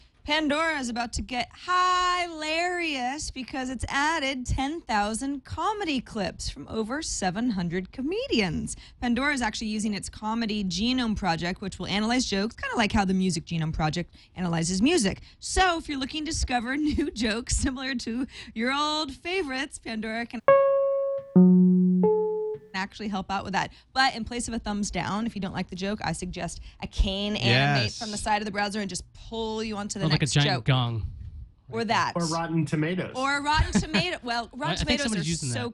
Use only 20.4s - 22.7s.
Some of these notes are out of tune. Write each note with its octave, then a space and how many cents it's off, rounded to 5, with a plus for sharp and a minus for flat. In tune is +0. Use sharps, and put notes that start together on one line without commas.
C#5 -15
F#3 -25
A4 -40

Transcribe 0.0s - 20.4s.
Pandora is about to get hilarious because it's added 10,000 comedy clips from over 700 comedians. Pandora is actually using its comedy genome project, which will analyze jokes, kind of like how the Music Genome Project analyzes music. So if you're looking to discover new jokes similar to your old favorites, Pandora can